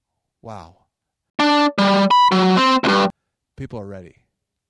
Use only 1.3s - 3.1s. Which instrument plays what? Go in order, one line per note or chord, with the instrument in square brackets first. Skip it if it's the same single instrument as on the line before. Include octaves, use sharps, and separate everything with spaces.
[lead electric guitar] D4
G3
B5
F#3
C4
C2 G2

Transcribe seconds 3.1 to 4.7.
people are ready.